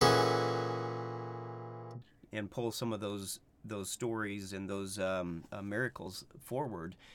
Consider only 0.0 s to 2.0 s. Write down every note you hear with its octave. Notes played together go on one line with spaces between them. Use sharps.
A#2 E3 C#4 F#4 G#4 A4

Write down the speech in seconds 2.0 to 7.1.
and pull some of those those stories and those um, uh, miracles forward